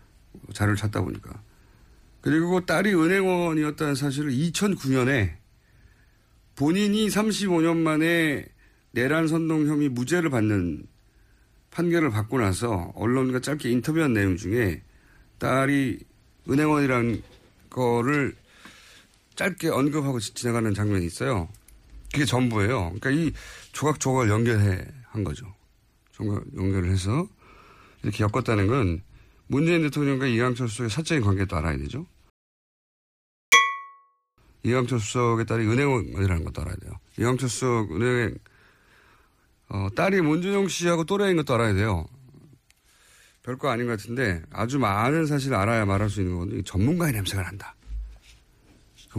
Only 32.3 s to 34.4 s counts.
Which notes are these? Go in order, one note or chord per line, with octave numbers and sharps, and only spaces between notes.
C#6 B6 C#7 D7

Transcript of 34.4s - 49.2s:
이강철 수석의 딸이 은행원이라는 것도 알아야 돼요. 이강철 수석 은행 어, 딸이 문준용 씨하고 또래인 것도 알아야 돼요. 별거 아닌 것 같은데 아주 많은 사실을 알아야 말할 수 있는 건데 전문가의 냄새가 난다. 그